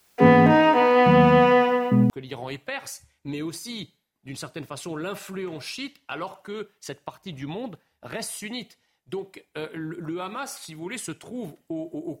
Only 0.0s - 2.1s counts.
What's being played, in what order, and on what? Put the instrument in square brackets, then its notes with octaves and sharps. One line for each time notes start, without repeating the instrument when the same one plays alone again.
[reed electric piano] G#2 E3 A#3 C#4 G#4 [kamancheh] B3
[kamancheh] D#4
B3
[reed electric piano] D#2 D#3 F#3 A#3
B2 G#3 B3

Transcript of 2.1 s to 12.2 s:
que l'Iran est perse, mais aussi d'une certaine façon l'influence chiite, alors que cette partie du monde reste sunnite. Donc euh, le, Hamas, si vous voulez, se trouve au,